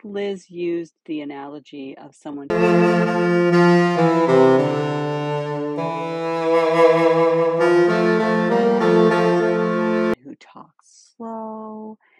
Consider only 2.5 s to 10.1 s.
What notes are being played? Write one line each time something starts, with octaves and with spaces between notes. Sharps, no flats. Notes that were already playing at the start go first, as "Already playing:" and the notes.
Already playing: F3 A3
F3
F3
E3
C3
D3
E3
F3
F3 A3
F3 A3
G3 A#3
F3 A3
F3 A3
F3 A3